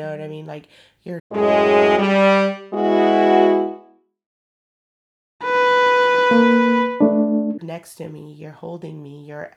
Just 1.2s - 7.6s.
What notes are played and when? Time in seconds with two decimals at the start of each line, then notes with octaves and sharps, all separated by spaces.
1.32 F#2 A2 G#3
1.98 G3
2.73 G#3 B3 E4 F#4
5.45 B4
6.31 A#3
7.01 A3 D4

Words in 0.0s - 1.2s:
know what I mm-hmm. mean? Like you're